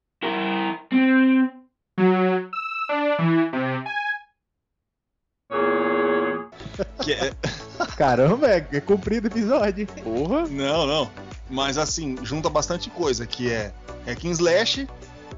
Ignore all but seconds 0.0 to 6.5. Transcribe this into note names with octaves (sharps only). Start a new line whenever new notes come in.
E4 A#4
C4
F#3
E6
D4
E3
C3
G#5
E2 A#2 G#4 C#5